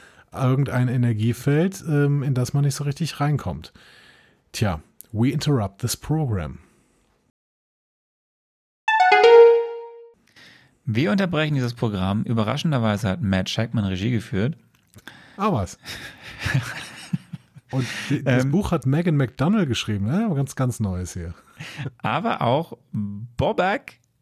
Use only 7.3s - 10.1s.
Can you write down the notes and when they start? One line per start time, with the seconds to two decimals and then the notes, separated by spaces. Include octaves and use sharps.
8.88 A5
9.00 F#5
9.12 G#4
9.23 A#4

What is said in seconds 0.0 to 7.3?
irgendein Energiefeld, ähm, in das man nicht so richtig reinkommt. Tja, we interrupt this program.